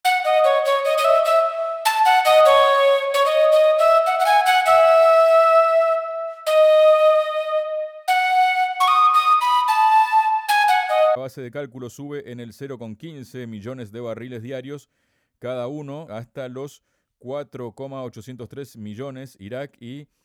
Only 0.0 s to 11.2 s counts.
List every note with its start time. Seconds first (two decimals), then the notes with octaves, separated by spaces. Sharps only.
0.05 F#5
0.25 D#5
0.44 C#5
0.65 C#5
0.85 D#5
0.98 D#5
1.04 E5
1.25 E5
1.85 A5
2.05 F#5
2.25 D#5
2.46 C#5
3.14 C#5
3.26 D#5
3.52 D#5
3.79 E5
4.07 F#5
4.20 F#5
4.26 G#5
4.46 F#5
4.66 E5
6.46 D#5
8.08 F#5
8.80 C#6
8.88 D#6
9.14 D#6
9.41 B5
9.68 A5
10.49 G#5
10.68 F#5
10.89 D#5